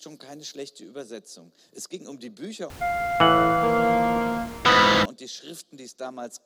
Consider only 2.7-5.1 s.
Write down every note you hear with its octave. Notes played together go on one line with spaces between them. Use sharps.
F5
A2 E3 F#5
D#3 F3 A#3
G#2 E3 B3 B5